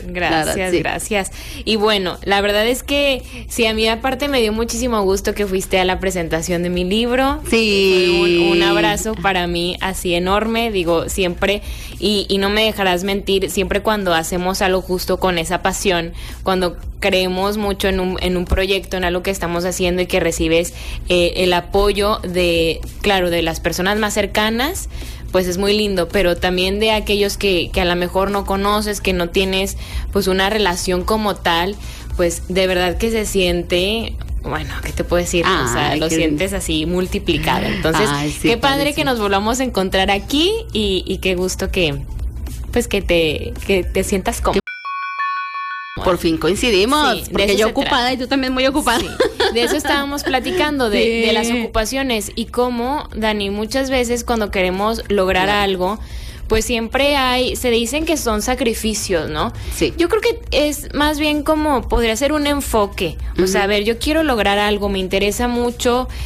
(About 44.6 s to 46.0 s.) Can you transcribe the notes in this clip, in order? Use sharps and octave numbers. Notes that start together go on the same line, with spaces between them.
F#6 D7
C#6
F#6
C#6 A6
F#6
C#6
F#6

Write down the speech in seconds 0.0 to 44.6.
Gracias, gracias. Y bueno, la verdad es que sí, a mí aparte me dio muchísimo gusto que fuiste a la presentación de mi libro. Sí. Un, abrazo para mí así enorme, digo, siempre, y, y no me dejarás mentir, siempre cuando hacemos algo justo con esa pasión, cuando creemos mucho en un, en un proyecto, en algo que estamos haciendo y que recibes eh, el apoyo de, claro, de las personas más cercanas, pues es muy lindo, pero también de aquellos que, que a lo mejor no conoces, que no tienes pues una relación como tal, pues de verdad que se siente bueno, ¿qué te puedo decir? o sea, lo sientes así multiplicado. Entonces, qué padre que nos volvamos a encontrar aquí y, y qué gusto que, pues que te, que te sientas cómoda.